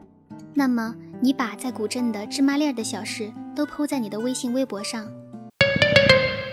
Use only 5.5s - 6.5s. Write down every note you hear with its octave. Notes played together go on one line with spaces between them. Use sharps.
C#5
D5
C#5
C5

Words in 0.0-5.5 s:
那么你把在古镇的芝麻粒儿的小事都抛在你的微信、微博上，